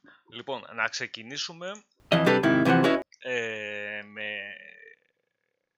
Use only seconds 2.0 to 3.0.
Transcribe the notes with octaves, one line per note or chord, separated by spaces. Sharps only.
F2 E3 D#5
C3 G3 D4 G4 A4 B4
G#2 C3 D#3 E4
C3 E3 F3 C5 F#5
C#4 E4 F#4 B4 C#5 D#5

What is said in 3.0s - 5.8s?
ε, με